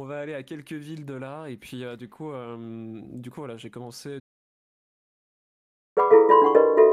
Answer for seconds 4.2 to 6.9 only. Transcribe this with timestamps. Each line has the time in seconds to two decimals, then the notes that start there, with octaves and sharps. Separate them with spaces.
5.97 G#4 B4 D5 F#5 B5 D6
6.10 E4 F4 G#4 A4 F5
6.29 F4 D5 B5 C6
6.42 D4 F#5 C#6
6.55 D4 G4 A#4 B4 D5 D#5
6.77 F4 F#4 A4 E5